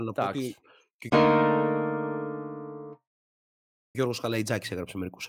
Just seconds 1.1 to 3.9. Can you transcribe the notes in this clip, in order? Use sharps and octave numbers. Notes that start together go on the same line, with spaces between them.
D3 A3 A#3 D#4 A#4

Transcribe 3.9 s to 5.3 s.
Γιώργος Χαλαϊτζάκης έγραψε μερικούς